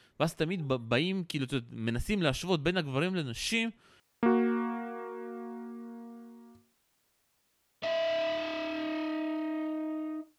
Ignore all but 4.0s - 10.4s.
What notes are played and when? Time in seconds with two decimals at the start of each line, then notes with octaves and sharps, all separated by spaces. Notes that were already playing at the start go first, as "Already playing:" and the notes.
4.23 A#3 F#4
7.83 D#4 E5